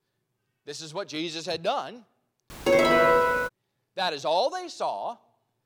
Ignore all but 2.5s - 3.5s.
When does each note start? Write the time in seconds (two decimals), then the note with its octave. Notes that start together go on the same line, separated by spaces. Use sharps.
2.66 C#5
2.73 C5
2.79 E5
2.85 B5
2.91 B4